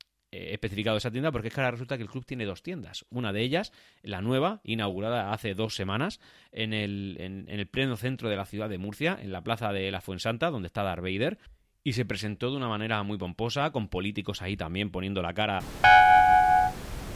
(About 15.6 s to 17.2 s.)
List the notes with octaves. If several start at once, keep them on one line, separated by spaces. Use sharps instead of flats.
F#5 G#5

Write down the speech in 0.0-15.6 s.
he especificado esa tienda porque es que ahora resulta que el club tiene dos tiendas. Una de ellas, la nueva, inaugurada hace dos semanas, en el, en, el pleno centro de la ciudad de Murcia, en la plaza de la Fuensanta, donde está Darth y se presentó de una manera muy pomposa, con políticos ahí también poniendo la cara